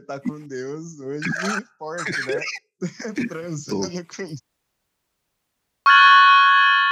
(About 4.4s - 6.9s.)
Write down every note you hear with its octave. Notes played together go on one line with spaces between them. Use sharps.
C#6 F6 F#6 G#6 A6 F#7